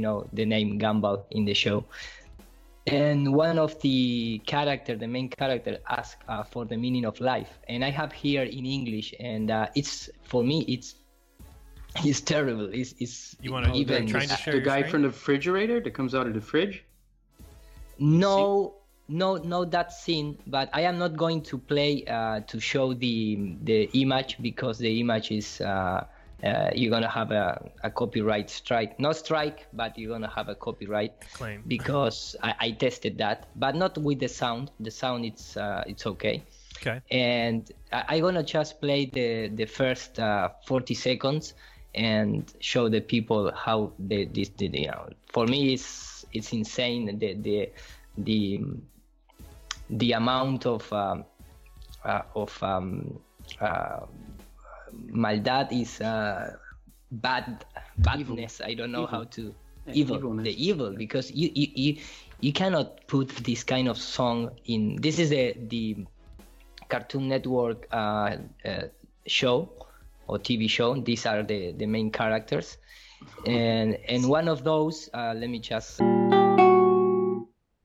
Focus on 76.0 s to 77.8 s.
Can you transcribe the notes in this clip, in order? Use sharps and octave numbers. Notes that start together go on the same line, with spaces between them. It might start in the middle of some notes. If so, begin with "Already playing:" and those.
Already playing: A#2 G3
G4
F#4